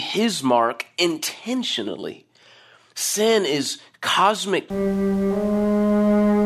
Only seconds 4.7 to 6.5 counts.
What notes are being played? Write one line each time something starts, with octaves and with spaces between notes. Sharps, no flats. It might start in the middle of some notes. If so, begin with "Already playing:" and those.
Already playing: G3
G#3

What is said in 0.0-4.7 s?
his mark intentionally. Sin is cosmic